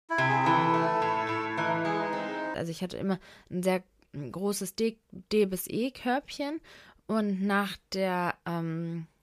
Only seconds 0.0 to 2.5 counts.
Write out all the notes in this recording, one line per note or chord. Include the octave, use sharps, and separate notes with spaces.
E4
C3
G#4
G#4
E3 A4
A3
A2
A2
E3 D#4
G#3 G#4
D#4
C4